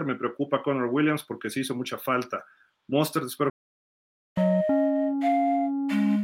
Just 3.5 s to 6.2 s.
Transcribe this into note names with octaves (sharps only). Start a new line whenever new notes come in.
F#3 D#5
C#4
F5
G#3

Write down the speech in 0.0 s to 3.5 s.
Me preocupa Connor Williams porque sí hizo mucha falta. Monster, espero